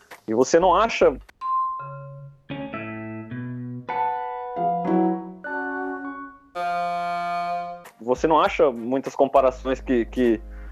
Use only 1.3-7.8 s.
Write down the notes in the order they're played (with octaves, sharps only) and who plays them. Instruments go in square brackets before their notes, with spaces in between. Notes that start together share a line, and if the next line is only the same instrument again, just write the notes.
[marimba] C6
C#3
[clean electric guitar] D2 C#4
A2 E5
B2
[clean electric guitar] B4 F#5 [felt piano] A5
[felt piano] F3 F5
F#3 E4
[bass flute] C#4 [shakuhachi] F#4 [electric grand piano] D5 A5 [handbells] F#6
[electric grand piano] C#6
[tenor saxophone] F3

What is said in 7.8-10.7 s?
você não acha muitas comparações que, que,